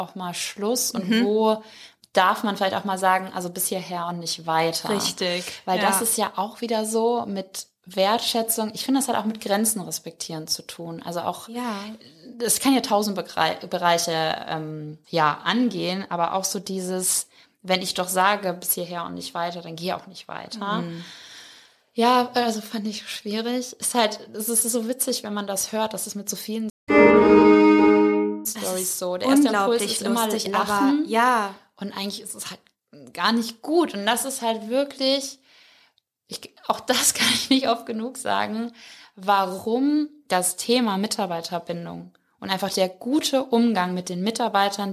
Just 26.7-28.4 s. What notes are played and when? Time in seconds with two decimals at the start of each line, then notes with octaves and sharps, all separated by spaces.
26.89 G#3 D4
26.98 A#3
27.05 G#3
27.13 A#3
27.19 G#3 D#4
27.29 A#3
27.37 G#3
27.79 G#3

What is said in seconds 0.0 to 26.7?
auch mal Schluss und wo darf man vielleicht auch mal sagen, also bis hierher und nicht weiter. Richtig. Weil ja. das ist ja auch wieder so mit Wertschätzung. Ich finde, das hat auch mit Grenzen respektieren zu tun. Also auch, Ja. das kann ja tausend Bereiche ähm, ja angehen, aber auch so dieses, wenn ich doch sage, bis hierher und nicht weiter, dann gehe auch nicht weiter. Mhm. Ja, also fand ich schwierig. Ist halt, es ist so witzig, wenn man das hört. Das ist mit so vielen